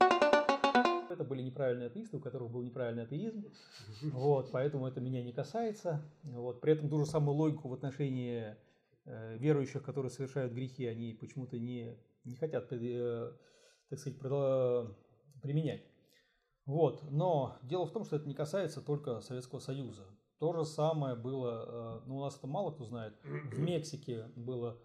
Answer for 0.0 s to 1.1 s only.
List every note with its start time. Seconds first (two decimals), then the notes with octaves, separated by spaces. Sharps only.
0.01 F#4
0.11 F4
0.22 D4
0.33 D4
0.49 C#4
0.64 C#4
0.75 B3
0.85 F4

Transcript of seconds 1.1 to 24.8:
это были неправильные атеисты, у которых был неправильный атеизм, вот, поэтому это меня не касается. Вот, при этом ту же самую логику в отношении верующих, которые совершают грехи, они почему-то не, не хотят, так сказать, применять. Вот, но дело в том, что это не касается только Советского Союза. То же самое было, э, ну у нас это мало кто знает, в Мексике было